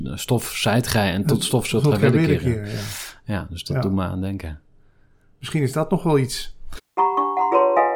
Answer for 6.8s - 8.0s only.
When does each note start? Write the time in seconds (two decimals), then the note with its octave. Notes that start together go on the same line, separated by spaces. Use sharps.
6.97 G4 F#5 A#5 B5 C#6
7.17 D4 C#6
7.37 F#5 A#5 C6
7.51 F4 G#4 B4 C#5 A5 C6
7.76 A4 B4 D#5 F5 F#5 G#5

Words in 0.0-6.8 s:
Stof zijt gij en tot stof zult gij wederkeren. Ja. ja, dus dat doet me aan denken. Misschien is dat nog wel iets.